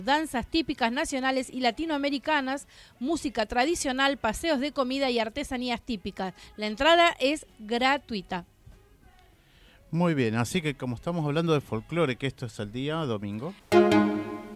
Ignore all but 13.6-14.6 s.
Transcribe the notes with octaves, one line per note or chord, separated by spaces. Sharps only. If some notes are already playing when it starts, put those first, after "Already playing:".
G#3 F4
G#3 D#4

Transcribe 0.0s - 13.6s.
Danzas típicas nacionales y latinoamericanas, música tradicional, paseos de comida y artesanías típicas. La entrada es gratuita. Muy bien, así que como estamos hablando de folclore, que esto es el día domingo,